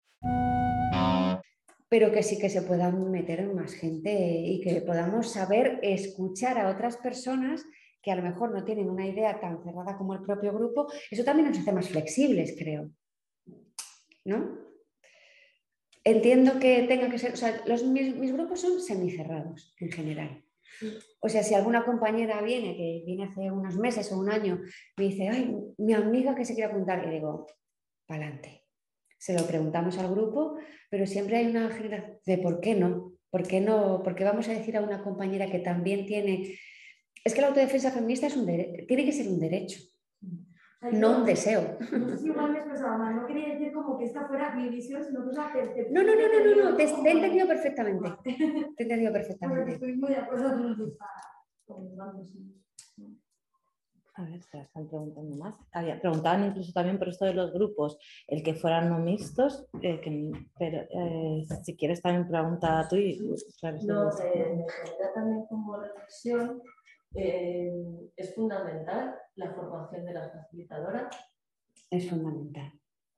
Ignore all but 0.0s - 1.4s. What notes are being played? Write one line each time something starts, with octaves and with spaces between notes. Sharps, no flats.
A1 F2 B3 F#5
F#2 C4